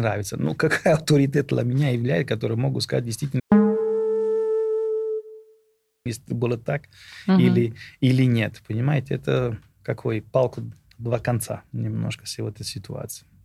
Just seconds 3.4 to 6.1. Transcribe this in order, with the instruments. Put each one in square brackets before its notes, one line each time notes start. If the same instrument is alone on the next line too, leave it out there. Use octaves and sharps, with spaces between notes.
[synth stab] G#3 [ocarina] A4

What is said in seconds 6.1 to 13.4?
если это было так Мгм. или, или нет. Понимаете, это какой палку два конца немножко всей этой ситуации.